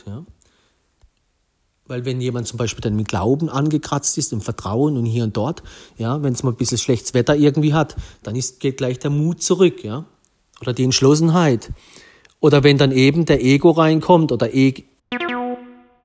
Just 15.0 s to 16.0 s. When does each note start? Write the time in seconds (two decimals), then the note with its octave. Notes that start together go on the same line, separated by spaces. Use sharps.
15.12 B3
15.20 F4
15.29 B3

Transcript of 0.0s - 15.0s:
Ja. Weil wenn jemand zum Beispiel dann mit Glauben angekratzt ist, im Vertrauen und hier und dort, ja, wenn es mal ein bisschen schlechtes Wetter irgendwie hat, dann ist, geht gleich der Mut zurück, ja. Oder die Entschlossenheit. Oder wenn dann eben der Ego reinkommt oder e